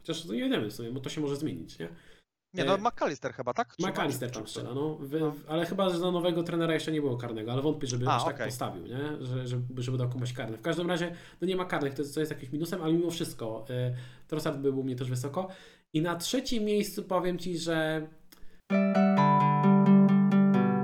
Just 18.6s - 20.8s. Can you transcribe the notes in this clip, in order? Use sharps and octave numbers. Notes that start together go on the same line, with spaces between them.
G3 D5 E5
G3 E5 F#5
D3 A5 B5
D3
G3
G3
G3
G3
B2